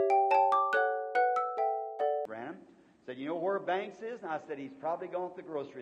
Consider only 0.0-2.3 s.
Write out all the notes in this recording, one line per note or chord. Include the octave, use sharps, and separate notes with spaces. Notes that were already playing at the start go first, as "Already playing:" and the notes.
Already playing: G4 C#5 E5
G5
C#5 G5 A5
D6
A4 C#5 F#5 F#6
B4 F#5 F#6
E6
A4 E5 G5
A4 D5 F#5